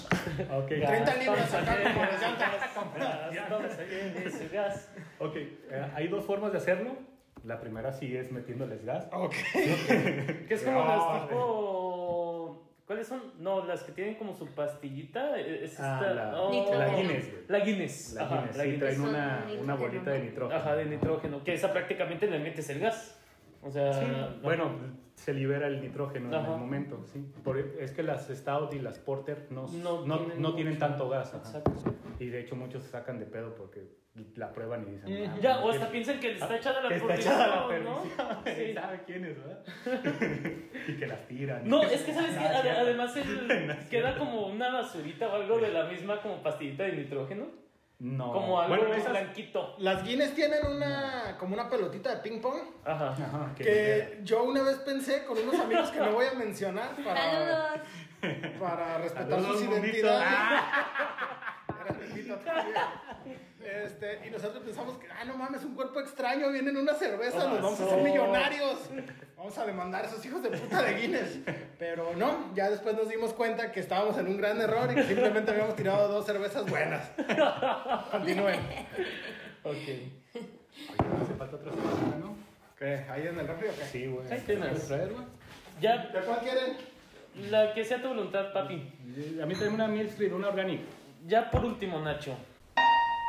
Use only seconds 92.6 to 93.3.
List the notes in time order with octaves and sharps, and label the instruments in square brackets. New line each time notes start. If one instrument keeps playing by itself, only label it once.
[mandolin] A#5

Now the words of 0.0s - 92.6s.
Ok, 30 libras acá Gas, como las gas. ok, eh, hay dos formas de hacerlo. La primera sí es metiéndoles gas. Ok. Que es como Ah, las tipo. ¿Cuáles son? No, las que tienen como su pastillita. Es Ah, esta- la, oh, Nitrógeno. la Guinness, güey. La Guinness. La Ajá, Guinness, la sí, Guinness. traen una, una bolita de nitrógeno. Ajá, de nitrógeno. Que esa prácticamente le metes el gas. O sea. Sí, no- bueno, se libera el nitrógeno en el momento, sí. Por- es que las Stout y las Porter no, No no, tienen no tienen mucho. tanto gas. Exacto. Y de hecho muchos se sacan de pedo porque la prueban y dicen... "Ah, Ya, no, o hasta piensan que está echada la está echada la perdición, ¿no? perdición. Sí. ¿Sabe quién es, verdad? y que las tiran. No, es que sabes que Ah, además el- queda como una basurita o algo de la misma como pastillita de nitrógeno. No. Como algo Bueno, esas... blanquito. Las Guinness tienen una, como una pelotita de ping pong. Ajá. Ajá, que- yo una vez pensé con unos amigos que no voy a mencionar para, Saludos. para respetar Saludos, sus identidades. Era Pepito también. Este, y nosotros pensamos que, ah, no mames, un cuerpo extraño, viene en una cerveza, nos vamos a hacer millonarios. Vamos a demandar a esos hijos de puta de Guinness. Pero no, ya después nos dimos cuenta que estábamos en un gran error y que simplemente habíamos tirado dos cervezas buenas. Continúen. Ok. Oye, hace falta otra cerveza, ¿no? ¿Qué? ¿Ahí en el refri o qué? Sí, güey. Ahí tienes. ¿Puedes traer, güey? Ya, ¿De cuál quieren? la que sea tu voluntad, papi. A mí también una Mill Street, una orgánica. Ya por último, Nacho.